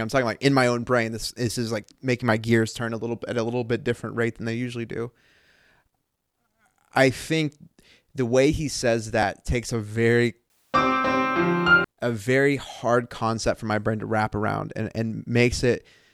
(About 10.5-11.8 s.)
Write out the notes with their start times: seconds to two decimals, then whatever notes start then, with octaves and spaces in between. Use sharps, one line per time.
10.74 C4 D6
11.04 C4
11.36 F3
11.66 F6